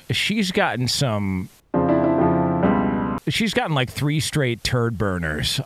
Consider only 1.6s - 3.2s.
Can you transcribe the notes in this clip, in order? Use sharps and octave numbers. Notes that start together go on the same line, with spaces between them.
F2 C#3 F3 C4 D4
D4 E4
D4 E4
F2 C#3 F3
C#2 B2 G3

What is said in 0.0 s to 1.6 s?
she's gotten some.